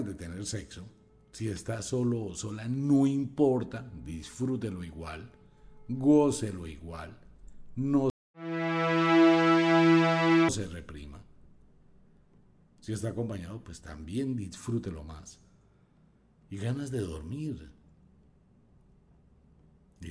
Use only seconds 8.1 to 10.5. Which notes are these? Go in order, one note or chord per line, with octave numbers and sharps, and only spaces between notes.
E3 E4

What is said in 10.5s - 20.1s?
se reprima. Si está acompañado, pues también disfrútelo más. Y ganas de dormir. Y